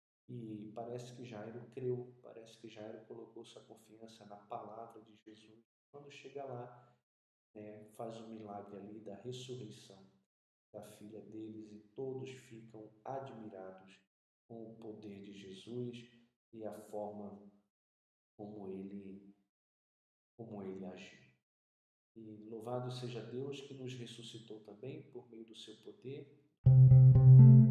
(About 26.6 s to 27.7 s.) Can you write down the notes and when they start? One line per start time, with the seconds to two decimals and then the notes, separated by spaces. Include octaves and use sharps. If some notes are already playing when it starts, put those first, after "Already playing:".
26.66 C3
26.91 C3
27.15 C3
27.39 A3